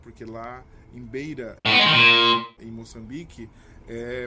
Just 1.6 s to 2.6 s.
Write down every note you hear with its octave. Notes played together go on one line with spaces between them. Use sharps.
A2
B3
G#3
D#3
A#2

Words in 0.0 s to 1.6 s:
porque lá em Beira